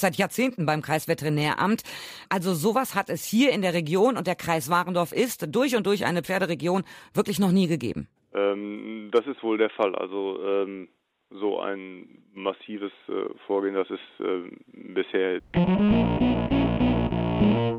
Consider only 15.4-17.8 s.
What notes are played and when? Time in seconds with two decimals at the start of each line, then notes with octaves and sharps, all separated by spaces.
15.56 F3
15.67 F#3
15.78 G#3
15.90 A#1 A#3
16.20 A#1 B3
16.50 A#1 C#4
16.80 A#1 B3
17.11 A#1
17.40 A#2 G#3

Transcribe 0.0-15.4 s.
ist seit Jahrzehnten beim Kreisveterinäramt. Also sowas hat es hier in der Region und der Kreis Warendorf ist durch und durch eine Pferderegion wirklich noch nie gegeben. Ähm, das ist wohl der Fall. Also ähm, so ein massives äh, Vorgehen, das ist äh, bisher